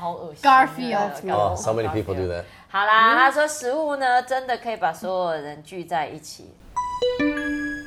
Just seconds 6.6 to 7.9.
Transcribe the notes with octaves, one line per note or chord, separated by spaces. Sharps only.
B5
B4
D4
G#6